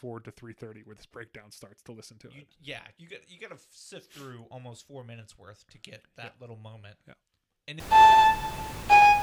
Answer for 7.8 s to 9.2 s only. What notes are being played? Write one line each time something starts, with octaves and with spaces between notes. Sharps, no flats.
A5
G#5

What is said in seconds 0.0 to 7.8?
forward to 3:30 where this breakdown starts to listen to you, it. yeah. You got you got to sift through almost four minutes worth to get that little moment. Yeah. and